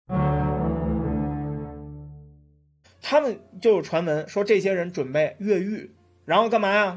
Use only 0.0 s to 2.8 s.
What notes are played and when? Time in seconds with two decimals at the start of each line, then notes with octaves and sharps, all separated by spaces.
0.11 D2 D3 F#3
0.55 E3
0.99 D3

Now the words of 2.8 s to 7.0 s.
他们就有传闻说，这些人准备越狱，然后干嘛呀？